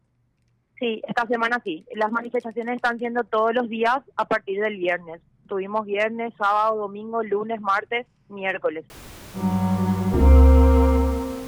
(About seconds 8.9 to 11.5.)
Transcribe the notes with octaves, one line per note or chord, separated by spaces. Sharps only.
G2 F#3
C#2 A#3 C4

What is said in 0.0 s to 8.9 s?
Sí, esta semana sí. Las manifestaciones están siendo todos los días a partir del viernes. Tuvimos viernes, sábado, domingo, lunes, martes, miércoles.